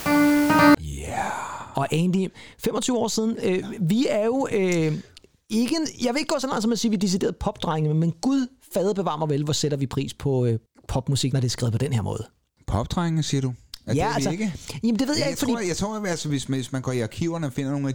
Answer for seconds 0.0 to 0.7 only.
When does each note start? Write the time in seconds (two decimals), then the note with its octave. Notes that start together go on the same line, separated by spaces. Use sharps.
0.06 D4
0.50 D#4
0.59 D4